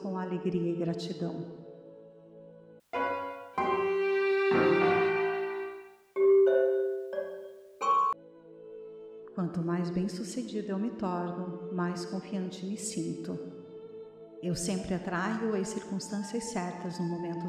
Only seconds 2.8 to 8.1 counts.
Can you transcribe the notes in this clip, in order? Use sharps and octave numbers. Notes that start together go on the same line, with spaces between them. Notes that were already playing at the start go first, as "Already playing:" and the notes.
C#4 B4 F5
F#3 G4 G5 C6
F#2 D#3 F3
A1 F#4
G4
C5 E5
D5
A4 A#4 G5 C6 C#6 E6